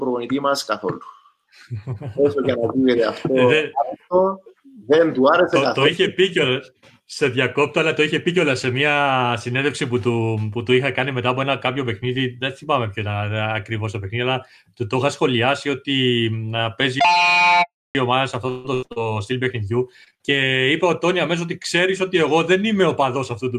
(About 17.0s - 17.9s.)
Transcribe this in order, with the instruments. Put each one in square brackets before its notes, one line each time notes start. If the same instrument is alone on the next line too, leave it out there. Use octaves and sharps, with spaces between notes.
[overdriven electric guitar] F5 A5